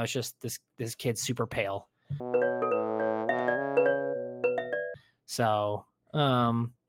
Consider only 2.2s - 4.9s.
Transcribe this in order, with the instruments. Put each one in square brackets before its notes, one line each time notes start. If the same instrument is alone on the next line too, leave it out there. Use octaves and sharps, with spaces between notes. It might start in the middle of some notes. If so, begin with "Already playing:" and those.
Already playing: [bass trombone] B2
[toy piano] B4
C#5
A4
[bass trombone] A2 [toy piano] B4
[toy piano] C#5
[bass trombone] B2 [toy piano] E5
[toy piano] E5
D5
[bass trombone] C#3
[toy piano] B4
C#5
[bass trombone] B2
[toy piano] B4
E5
D5